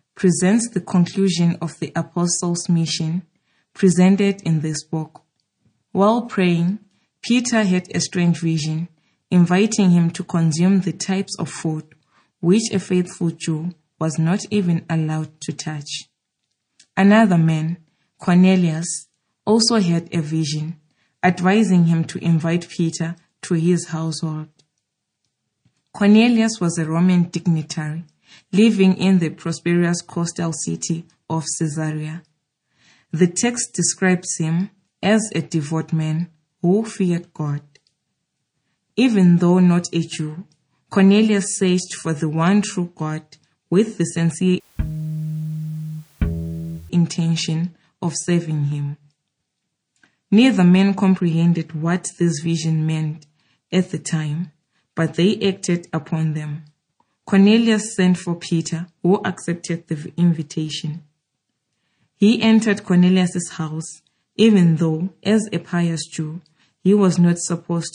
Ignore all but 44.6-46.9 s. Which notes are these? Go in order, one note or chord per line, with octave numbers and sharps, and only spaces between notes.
D#3
E2